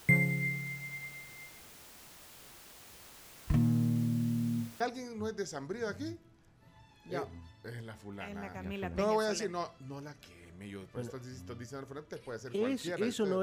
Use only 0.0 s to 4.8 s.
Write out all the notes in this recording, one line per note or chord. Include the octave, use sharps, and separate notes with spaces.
C#3 F3 C7
A#2 D#3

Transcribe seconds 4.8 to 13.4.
alguien no es desambrido aquí, Yo. Eh, es la fulana. Es la Camila No voy a decir, no, no la queme yo. Pero estás, estás diciendo al frente, puede ser Es- cualquiera. eso no